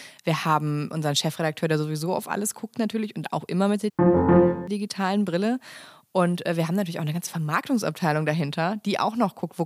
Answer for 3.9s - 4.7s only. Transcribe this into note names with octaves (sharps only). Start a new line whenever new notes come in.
F3
F1
F3